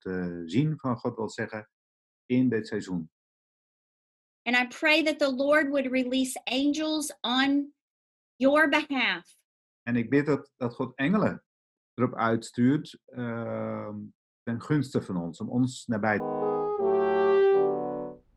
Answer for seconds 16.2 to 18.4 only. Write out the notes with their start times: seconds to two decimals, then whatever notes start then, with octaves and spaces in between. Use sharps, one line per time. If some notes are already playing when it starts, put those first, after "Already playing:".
Already playing: D#3 G#3 B3
16.42 G#4
16.79 A2 F#3 A3 G4
17.52 D3 F#3 B3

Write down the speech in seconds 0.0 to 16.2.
het zien van God wil zeggen in dit seizoen. And I pray that the Lord would release angels on your behalf En ik bid dat, dat God engelen erop uitstuurt ehm, ten gunste van ons, om ons nabij